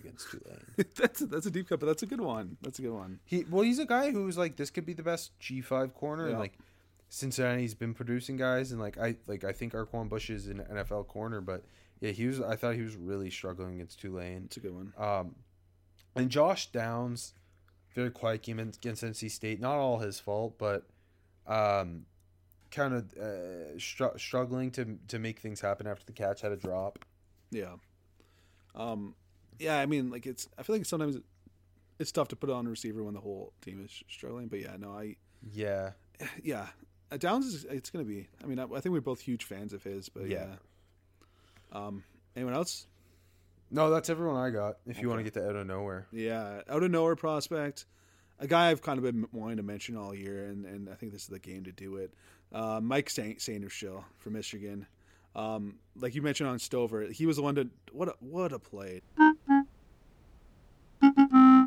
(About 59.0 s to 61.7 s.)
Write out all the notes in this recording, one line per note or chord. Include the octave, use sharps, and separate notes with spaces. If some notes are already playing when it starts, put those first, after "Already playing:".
D#4
C#4
C#4
C#4
C4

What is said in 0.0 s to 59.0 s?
against Tulane. that's a, that's a deep cut, but that's a good one. That's a good one. he well, he's a guy who's like this could be the best G five corner, Yeah. and like Cincinnati's been producing guys, and like I like I think Arquon Bush is an NFL corner, but yeah, he was. I thought he was really struggling against Tulane. It's a good one. Um, and Josh Downs, very quiet game against NC State. Not all his fault, but um, kind of uh, str- struggling to to make things happen after the catch had a drop. Yeah. Um, yeah. I mean, like it's. I feel like sometimes it's tough to put on a receiver when the whole team is struggling. But yeah, no, I Yeah, yeah. Uh, Downs is it's gonna be. I mean, I, I think we're both huge fans of his. But yeah. Yeah. Um. Anyone else? no, that's everyone I got. If you want to get to out of nowhere, Yeah, out of nowhere prospect, a guy I've kind of been wanting to mention all year, and, and I think this is the game to do it. Uh, Mike Saint Sainristil from Michigan. Um, like you mentioned on Stover, he was the one to what a, what a play,